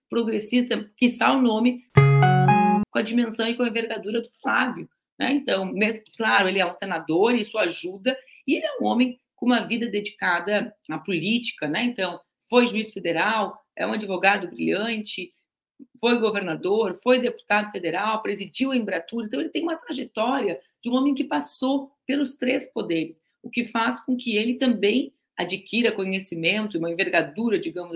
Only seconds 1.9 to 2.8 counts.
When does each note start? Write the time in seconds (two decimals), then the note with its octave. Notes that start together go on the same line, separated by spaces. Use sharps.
1.97 C#3 G#4
2.22 F#3 F#5
2.48 G#3 G#5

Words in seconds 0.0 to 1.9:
progressista, que o nome